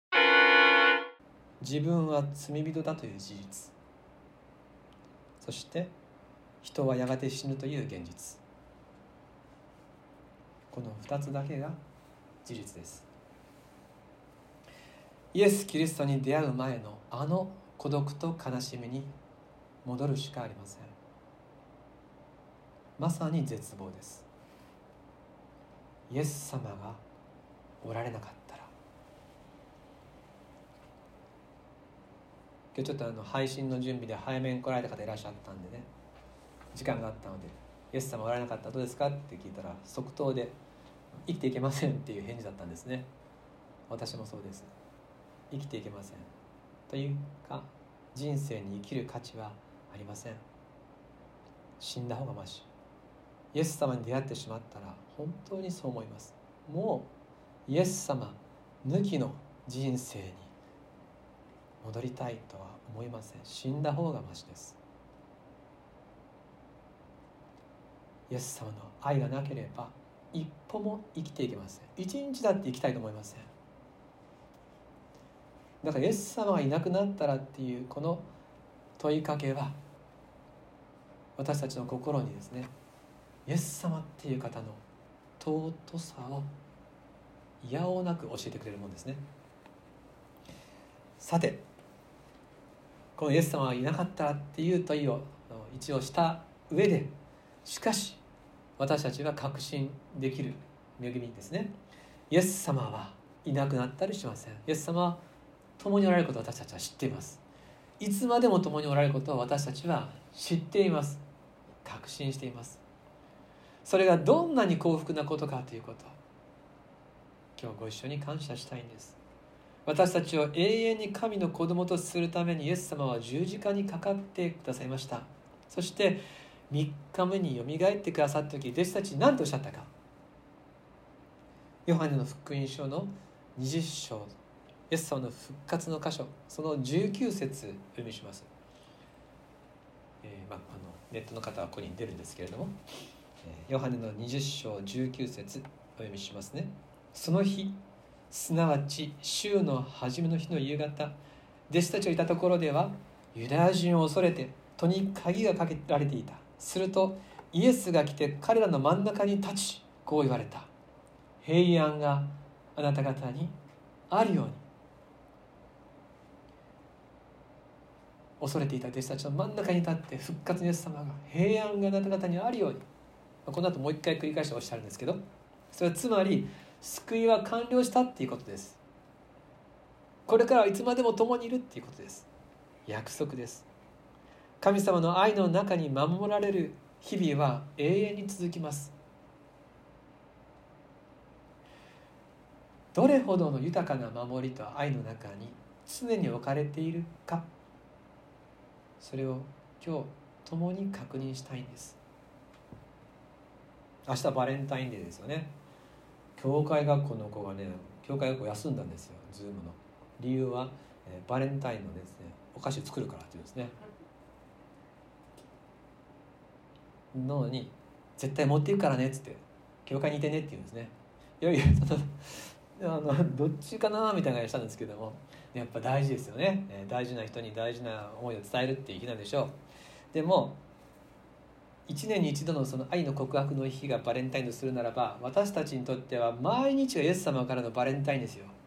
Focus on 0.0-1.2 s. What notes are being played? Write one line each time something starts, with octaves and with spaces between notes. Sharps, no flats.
C#4 D4 F4 F#4 A#4 B4